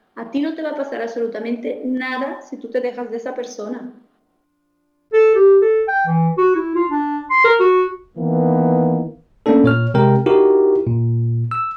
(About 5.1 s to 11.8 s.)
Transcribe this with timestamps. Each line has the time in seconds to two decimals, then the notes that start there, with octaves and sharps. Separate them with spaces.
5.13 A4
5.35 G4
5.62 A4
5.88 G5
6.07 E3
6.38 F#4
6.55 E4
6.75 F4
6.90 D4
7.30 C6
7.44 A#4
7.60 F#4
8.18 D#3 E3 A#3 B3
9.46 A3 A#3 C#4 D4 A4
9.64 A#2 C#5 F6
9.94 C3 G#3 A#4 G5
10.26 D#4 E4 F#4 G4 A#4
10.87 A#2
11.51 E6